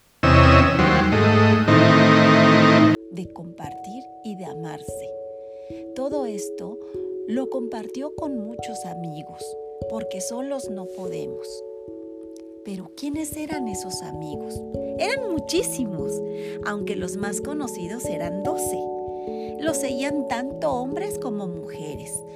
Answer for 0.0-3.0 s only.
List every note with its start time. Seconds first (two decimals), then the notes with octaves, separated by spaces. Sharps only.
0.23 E2 C3 C#4 D#5 E6
0.79 D#2 F#3 G3 C5
1.12 G#2 A3 D#5
1.68 A2 D#3 E3 C4 D#4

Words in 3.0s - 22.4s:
de compartir y de amarse. Todo esto lo compartió con muchos amigos, porque solos no podemos. Pero ¿quiénes eran esos amigos? Eran muchísimos, aunque los más conocidos eran doce. Lo seguían tanto hombres como mujeres,